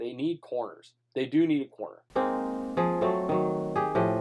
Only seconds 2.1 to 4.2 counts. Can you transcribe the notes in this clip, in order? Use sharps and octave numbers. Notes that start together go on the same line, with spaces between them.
G#3 A#3 C4 D#4
F3 G#4
F#3 A3 C4 A4
D#3 F#3
G4 G#4
A2 F3 G4 D#5